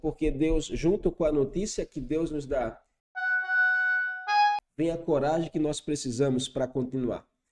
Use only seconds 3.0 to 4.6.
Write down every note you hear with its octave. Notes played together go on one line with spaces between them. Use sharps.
F#5
F#5
G#5